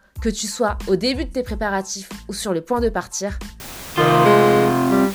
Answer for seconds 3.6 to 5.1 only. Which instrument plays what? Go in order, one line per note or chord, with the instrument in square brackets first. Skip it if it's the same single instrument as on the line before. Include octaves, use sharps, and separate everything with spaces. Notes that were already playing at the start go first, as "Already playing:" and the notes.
[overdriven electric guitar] C3 F4 [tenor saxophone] D#3
[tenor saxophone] G#3
G3